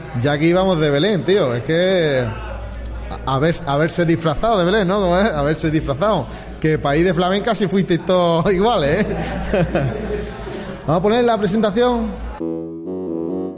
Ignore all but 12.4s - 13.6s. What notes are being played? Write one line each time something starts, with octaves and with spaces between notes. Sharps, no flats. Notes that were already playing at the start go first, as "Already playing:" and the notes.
Already playing: E2
F#2
E2
F#2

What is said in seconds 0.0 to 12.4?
Ya aquí íbamos de Belén, tío. Es que. Ver, haberse disfrazado de Belén, ¿no? Haberse disfrazado. Que país de flamenca si fuisteis todos iguales, ¿eh? Vamos a poner la presentación.